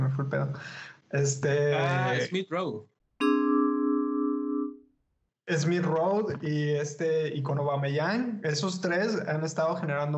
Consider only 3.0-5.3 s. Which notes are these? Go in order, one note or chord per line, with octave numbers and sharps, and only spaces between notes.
C4 D4 G#4 D6 E6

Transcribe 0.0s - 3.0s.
me fue el pedo. Este. Ah, Smith Road.